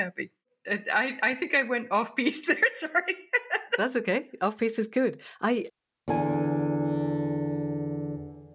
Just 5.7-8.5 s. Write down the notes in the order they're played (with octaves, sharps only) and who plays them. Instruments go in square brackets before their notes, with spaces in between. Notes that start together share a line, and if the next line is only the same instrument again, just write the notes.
[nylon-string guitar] E2 D3 G#5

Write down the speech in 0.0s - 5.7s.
happy. I, I think I went off piece there. Sorry. That's okay. Off piece is good. I